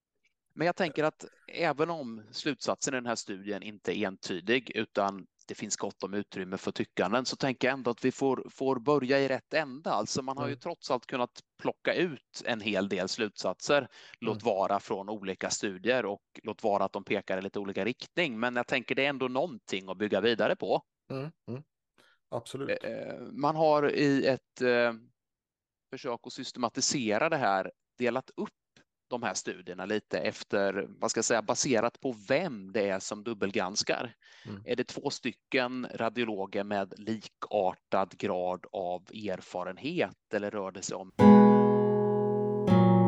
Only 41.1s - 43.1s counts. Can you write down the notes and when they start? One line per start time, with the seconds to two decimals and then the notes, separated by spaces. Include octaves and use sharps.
41.19 B2 G#3 B4
42.67 A#2 F#3